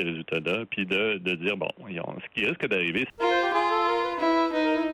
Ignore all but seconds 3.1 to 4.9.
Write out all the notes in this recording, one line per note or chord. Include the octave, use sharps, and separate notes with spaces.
F4 A#4
C5
G4
F4 G#4
A4
A#4
B4
E4
D#4 B4
A#4
E4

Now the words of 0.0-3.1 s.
résultats-là, puis de, de dire, bon, ce qui risque d'arriver,